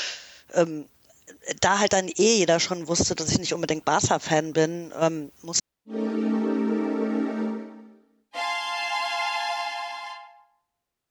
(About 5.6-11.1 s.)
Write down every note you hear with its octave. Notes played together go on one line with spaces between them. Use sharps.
A3 C#4 D#4 G4 A4 A#4
F5 G#5 A5 C6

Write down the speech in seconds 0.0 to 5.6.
ähm, da halt dann eh jeder schon wusste, dass ich nicht unbedingt Barca-Fan bin, ähm, muss